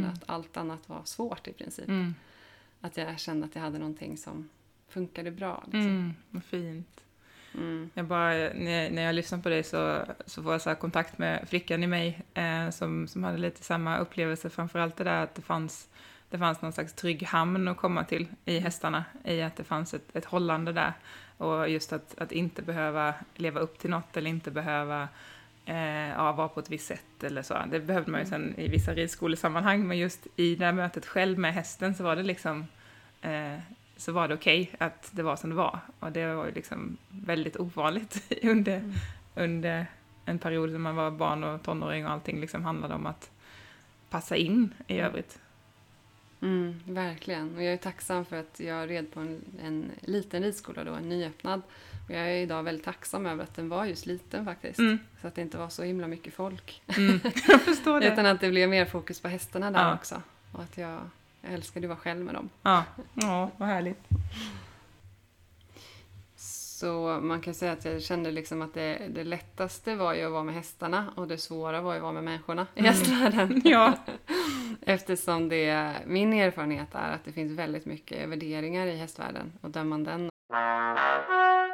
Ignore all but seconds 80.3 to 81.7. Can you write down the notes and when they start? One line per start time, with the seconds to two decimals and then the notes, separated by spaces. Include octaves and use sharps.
80.52 A#2
80.95 C#2
81.28 F#4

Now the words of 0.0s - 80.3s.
mm. att allt annat var svårt i princip. Mm. Att jag kände att jag hade någonting som funkade bra. Liksom. Mm, vad fint. Mm. Jag bara, när, när jag lyssnar på dig så, så får jag så kontakt med flickan i mig eh, som, som hade lite samma upplevelse. Framförallt det där att det fanns det fanns någon slags trygg hamn att komma till i hästarna, i att det fanns ett, ett hållande där. Och just att, att inte behöva leva upp till något eller inte behöva eh, ja, vara på ett visst sätt eller så. Det behövde man ju sen i vissa ridskolesammanhang, men just i det här mötet själv med hästen så var det liksom eh, så var det okej okay att det var som det var. Och det var ju liksom väldigt ovanligt under, mm. under en period när man var barn och tonåring och allting liksom handlade om att passa in i mm. övrigt. Mm, verkligen. Och jag är tacksam för att jag red på en, en liten ridskola då, en nyöppnad. Och jag är idag väldigt tacksam över att den var just liten faktiskt. Mm. Så att det inte var så himla mycket folk. Mm, jag förstår det. Utan att det blev mer fokus på hästarna där ja. också. Och att jag, jag älskade att vara själv med dem. Ja, ja vad härligt. Så man kan säga att jag kände liksom att det, det lättaste var ju att vara med hästarna och det svåra var ju att vara med människorna i hästvärlden. Ja. Eftersom det, min erfarenhet är att det finns väldigt mycket värderingar i hästvärlden och dömanden